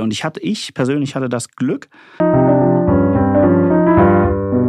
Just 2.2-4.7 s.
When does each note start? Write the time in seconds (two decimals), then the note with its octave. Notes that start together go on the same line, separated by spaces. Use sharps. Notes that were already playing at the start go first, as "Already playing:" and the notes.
Already playing: F3 D#4
2.33 C3
2.47 D4
2.60 F3
2.88 G2 C#4
3.15 G2 C4
3.35 D4
3.42 F3 C#4
3.70 F3 D#4
3.86 E4
3.97 G2 F4
4.24 G2
4.52 B2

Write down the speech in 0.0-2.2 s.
Und ich hatte, ich persönlich hatte das Glück,